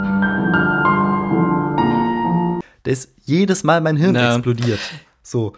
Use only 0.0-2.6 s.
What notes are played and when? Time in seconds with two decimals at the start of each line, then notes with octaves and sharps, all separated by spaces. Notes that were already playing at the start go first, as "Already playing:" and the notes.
Already playing: G2 F6
0.22 G6
0.38 D3 F3
0.54 F6
0.85 G2 C6
1.31 D3 F3
1.78 A#2 A#5
2.24 F3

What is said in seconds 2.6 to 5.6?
da ist jedes Mal mein Hirn Ja. explodiert. So.